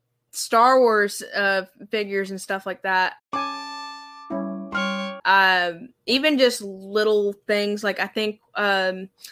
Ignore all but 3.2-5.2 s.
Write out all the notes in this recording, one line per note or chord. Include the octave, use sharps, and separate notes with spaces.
C#4 G#5 A5 D6
G3 C#4 E4
G3 C#5 G5 C6 F6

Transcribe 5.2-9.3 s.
Um, even just little things like I think um,